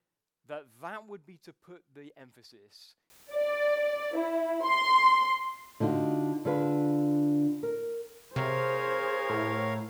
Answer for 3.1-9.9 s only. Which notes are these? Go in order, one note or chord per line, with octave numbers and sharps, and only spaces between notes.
D5
E4
C6
D3 D#4 F4 F#4
D3 D4 F4 G#4 B4
A#4
C3 G#4 A#4 C5 C#5 F5
A2